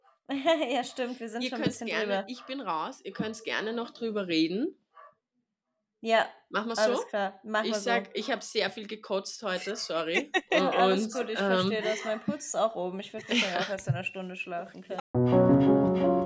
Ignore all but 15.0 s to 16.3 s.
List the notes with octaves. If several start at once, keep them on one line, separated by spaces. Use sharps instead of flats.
B2
F#3 C#4 F#4
C#3
G#3 C#4 F#4
F#3
C#4 F4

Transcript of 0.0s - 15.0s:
ja, stimmt, wir sind Ihr schon ein bisschen gerne, drüber. ich bin raus, ihr könnt gerne noch drüber reden. Ja, Machen wir alles so? klar. Machen Ich sag, so. ich habe sehr viel gekotzt heute, sorry. Alles Und, gut, ich ähm, verstehe das. Mein Puls ist auch oben. Ich würde wahrscheinlich auch erst in einer Stunde schlafen können.